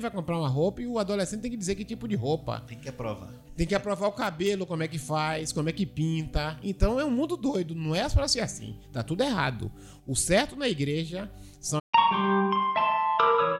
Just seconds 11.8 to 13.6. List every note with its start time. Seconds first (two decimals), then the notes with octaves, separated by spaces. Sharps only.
11.94 A#5 C#6
12.11 G3 G4 C6
12.52 C6
12.76 E5 A5 C6
13.20 A#4 B5 D6 E6 F6
13.38 E3 C#5 D#6 E6